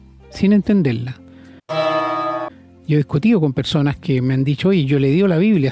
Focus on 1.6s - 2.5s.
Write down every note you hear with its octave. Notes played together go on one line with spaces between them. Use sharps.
B2 D#3 E4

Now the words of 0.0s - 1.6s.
sin entenderla?